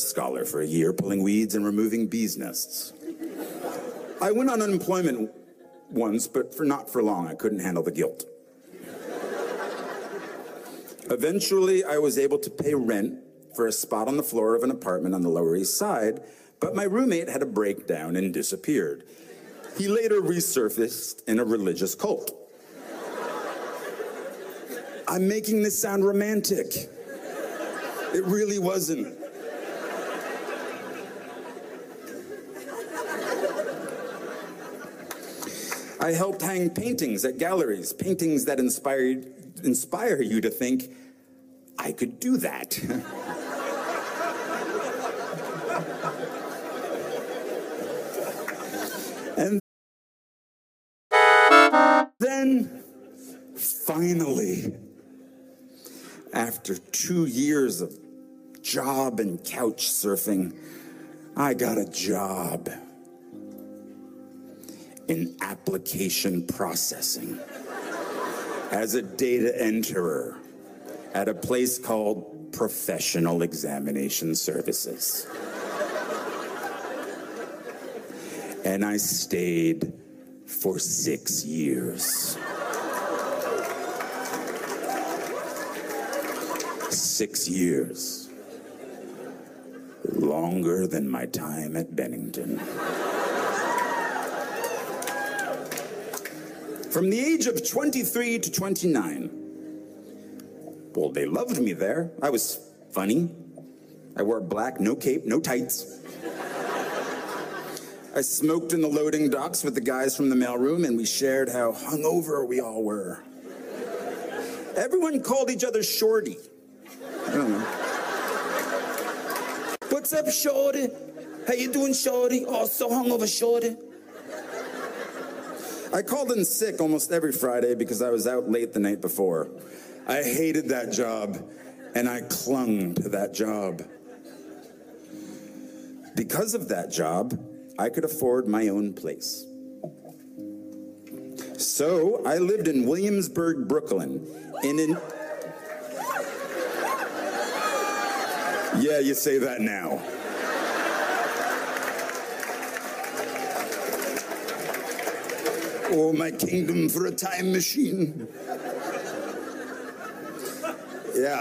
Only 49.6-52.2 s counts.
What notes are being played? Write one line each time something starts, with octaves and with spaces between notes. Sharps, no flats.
G#4 A4 B4 D#5 F#5
D4 E4 A4 F5 C#6 E6
C4 D4 D#4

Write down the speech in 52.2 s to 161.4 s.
then, finally, after two years of job and couch surfing, I got a job in application processing as a data enterer at a place called Professional Examination Services. And I stayed for six years. Six years. Longer than my time at Bennington. From the age of 23 to 29. Well, they loved me there. I was funny. I wore black, no cape, no tights. I smoked in the loading docks with the guys from the mailroom, and we shared how hungover we all were. Everyone called each other Shorty. I don't know. What's up, Shorty? How you doing, Shorty? Oh, so hungover, Shorty. I called in sick almost every Friday because I was out late the night before. I hated that job, and I clung to that job. Because of that job, I could afford my own place. So I lived in Williamsburg, Brooklyn, in an. Yeah, you say that now. Oh, my kingdom for a time machine. Yeah,